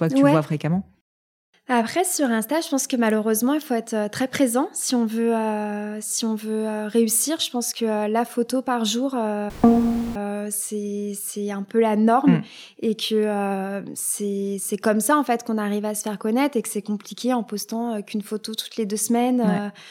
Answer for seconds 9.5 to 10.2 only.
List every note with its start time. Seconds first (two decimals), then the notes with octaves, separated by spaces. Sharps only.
9.64 A#3